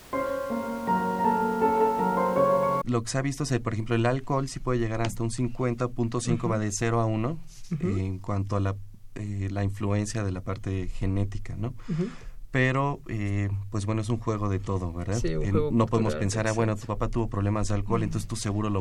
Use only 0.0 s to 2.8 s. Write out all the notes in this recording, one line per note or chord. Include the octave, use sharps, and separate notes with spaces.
C#4 C5 C6
A#3
F#3 A#4 A#5
A#5
A#3 A4 A5
C#4 A4 A5
A4 A5
F#3 A#4 A#5
C5 C6
C#3 C#5 C#6
C#6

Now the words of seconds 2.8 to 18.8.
lo que se ha visto es, por ejemplo, el alcohol sí puede llegar hasta un 50.5, va de 0 a 1, en cuanto a la, eh, la influencia de la parte genética, ¿no? Pero eh, pues bueno es un juego de todo verdad no podemos pensar ah, bueno tu papá tuvo problemas de alcohol entonces tú seguro lo